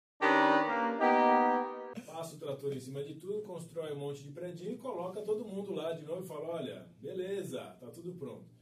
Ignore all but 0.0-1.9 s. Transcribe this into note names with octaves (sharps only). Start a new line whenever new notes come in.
D#3 C#4 D4 G4 B4 D5
A#3
A#3 B3 D#4 G4